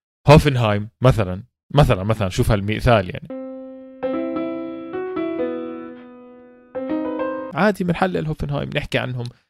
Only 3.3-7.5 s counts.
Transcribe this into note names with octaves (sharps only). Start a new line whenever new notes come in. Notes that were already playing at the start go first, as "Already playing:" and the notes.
Already playing: C4
C4
E4
E4
F#4
E4
B3
C4
D#4
B4
C5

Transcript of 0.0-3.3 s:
هوفنهايم مثلا. مثلا مثلا شوف هالمثال يعني.